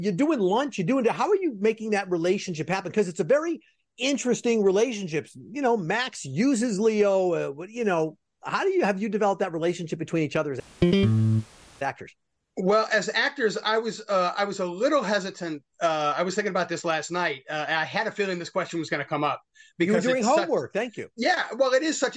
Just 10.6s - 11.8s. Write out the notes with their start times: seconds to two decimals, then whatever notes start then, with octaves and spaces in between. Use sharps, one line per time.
10.82 F3
10.93 G3
11.03 A2